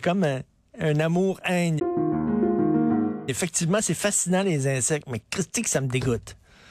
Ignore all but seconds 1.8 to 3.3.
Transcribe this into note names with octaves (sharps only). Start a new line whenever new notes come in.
F4
D#3
D#2
G#3
F4
D#3
A#3
G#2